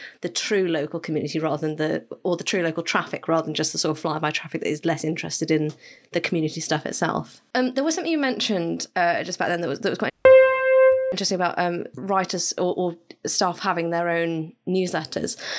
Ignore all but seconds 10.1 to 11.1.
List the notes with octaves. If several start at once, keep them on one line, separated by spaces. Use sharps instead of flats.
C5